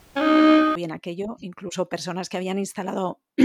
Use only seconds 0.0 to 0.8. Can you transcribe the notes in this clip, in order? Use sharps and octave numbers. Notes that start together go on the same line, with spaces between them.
C#4
D#4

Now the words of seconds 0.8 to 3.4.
bien aquello, incluso personas que habían instalado